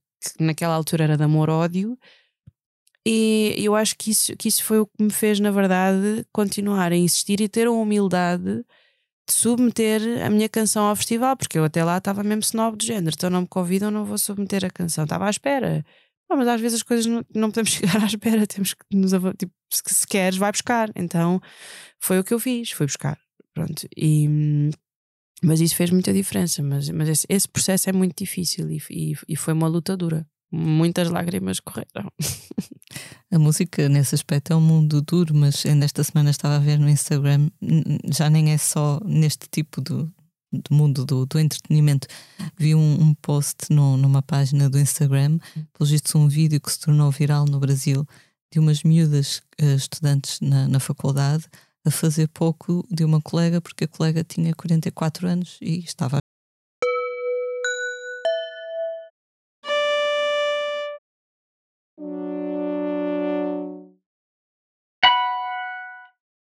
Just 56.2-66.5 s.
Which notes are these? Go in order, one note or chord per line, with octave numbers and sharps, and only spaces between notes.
B4
F#6
E5
D5
F#3 D4
F#5 B5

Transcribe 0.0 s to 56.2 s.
que naquela altura era de amor-ódio. E eu acho que isso, que isso foi o que me fez, na verdade, continuar a insistir e ter a humildade de submeter a minha canção ao festival, porque eu até lá estava mesmo snob do género, então não me convidam, não vou submeter a canção. Estava à espera. Ah, mas às vezes as coisas não, não podemos chegar à espera, temos que nos tipo, se, se queres, vai buscar. Então foi o que eu fiz, fui buscar. Pronto. E, mas isso fez muita diferença. Mas, mas esse, esse processo é muito difícil e, e, e foi uma luta dura. Muitas lágrimas correram. A música, nesse aspecto, é um mundo duro, mas ainda esta semana estava a ver no Instagram, já nem é só neste tipo de, do mundo do, do entretenimento, vi um, um post no, numa página do Instagram, pelos vistos um vídeo que se tornou viral no Brasil, de umas miúdas uh, estudantes na, na faculdade a fazer pouco de uma colega, porque a colega tinha 44 anos e estava a